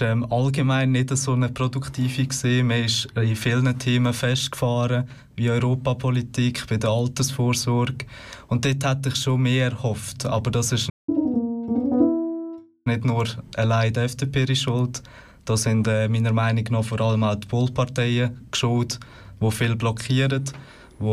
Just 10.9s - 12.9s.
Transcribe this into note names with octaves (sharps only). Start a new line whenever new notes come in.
E4
D#4
B3
A#3
A#3
B3
C#4
B3
E4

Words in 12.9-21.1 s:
nicht nur allein die FDP schuld. Da sind äh, meiner Meinung nach vor allem auch die Polparteien schuld, die viel blockieren, die